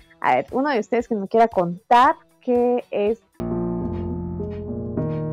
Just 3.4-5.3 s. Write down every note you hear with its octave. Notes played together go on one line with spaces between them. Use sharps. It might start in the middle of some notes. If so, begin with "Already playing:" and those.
Already playing: A#1
F3
F1
F1
G#3
A#2
D#3